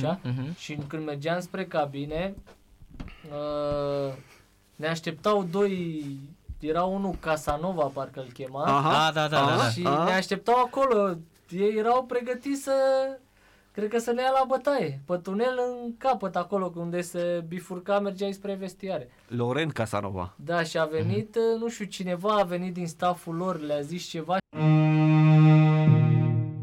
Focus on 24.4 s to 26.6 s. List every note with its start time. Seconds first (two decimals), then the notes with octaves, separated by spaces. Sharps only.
24.56 D#3
25.87 A#2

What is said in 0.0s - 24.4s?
Mhm, mhm. Și când mergeam spre cabine, uh, ne așteptau doi era unul Casanova, parcă îl chema, Aha, Ah, da, da, aha, da, da. și aha. ne așteptau acolo. Ei erau pregătiți să, cred că să ne ia la bătaie. Pe tunel în capăt acolo, unde se bifurca, mergeai spre vestiare. Loren Casanova. Da, și a venit, nu știu, cineva a venit din stafful lor, le-a zis ceva